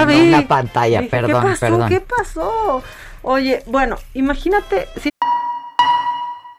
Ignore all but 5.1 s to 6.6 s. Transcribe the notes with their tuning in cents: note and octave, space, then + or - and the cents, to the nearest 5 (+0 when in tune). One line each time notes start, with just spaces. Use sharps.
B5 -45
B5 -35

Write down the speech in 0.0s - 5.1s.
vi. una pantalla, Dije, perdón, ¿Qué pasó? perdón. ¿Qué pasó? Oye, bueno, imagínate si